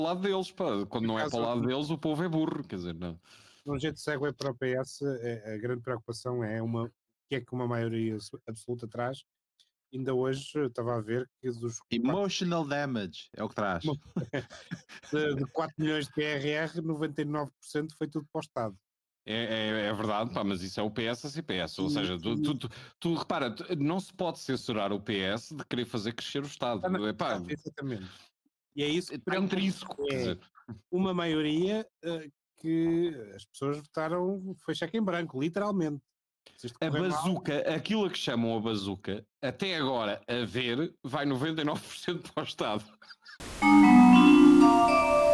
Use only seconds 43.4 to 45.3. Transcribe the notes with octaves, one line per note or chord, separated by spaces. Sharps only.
G#3 D4 A#5 D#6
F#3 B3
C4 D4 F4
F5 A#5 D6
D5 E5 D6